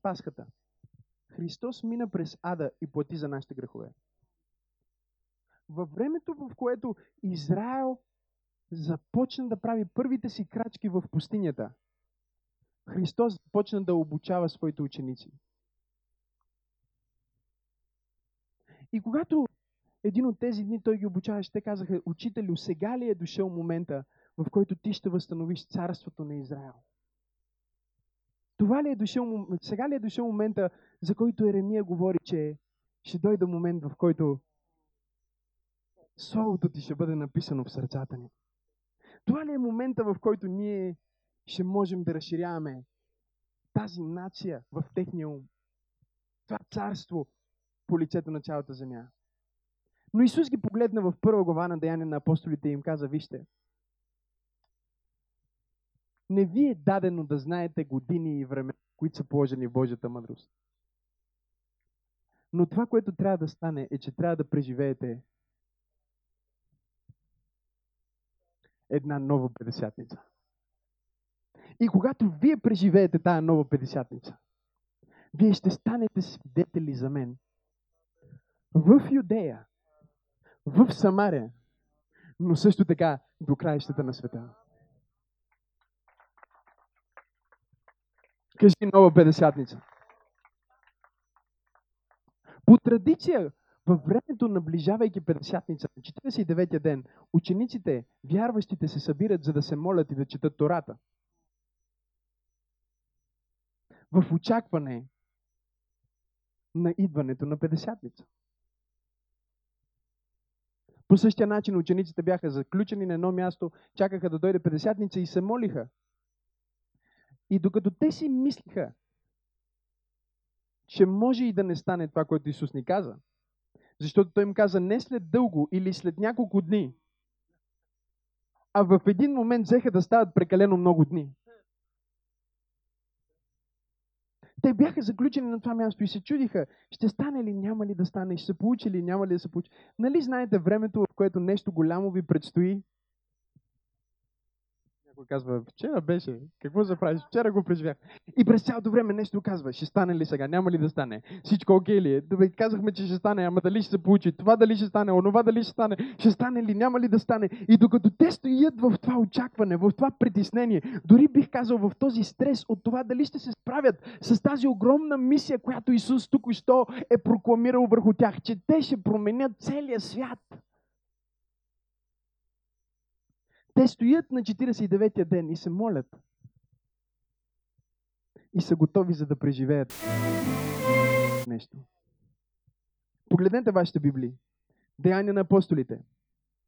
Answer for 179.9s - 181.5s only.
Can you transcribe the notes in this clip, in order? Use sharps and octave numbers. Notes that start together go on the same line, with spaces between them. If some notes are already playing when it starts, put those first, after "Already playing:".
A2 G3 B3 E4
G2 D3 A3 C4
B2 A3 C4 C5